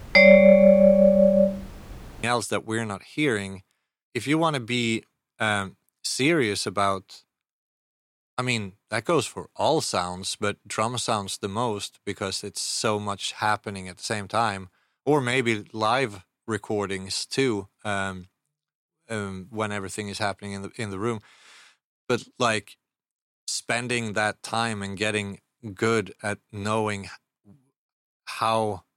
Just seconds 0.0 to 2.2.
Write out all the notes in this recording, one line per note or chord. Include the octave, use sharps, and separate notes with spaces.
G3 C#5 D5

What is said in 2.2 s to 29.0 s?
else that we're not hearing. If you want to be um, serious about, I mean, that goes for all sounds, but drum sounds the most because it's so much happening at the same time, or maybe live recordings too. Um, um, when everything is happening in the in the room. But like spending that time and getting good at knowing how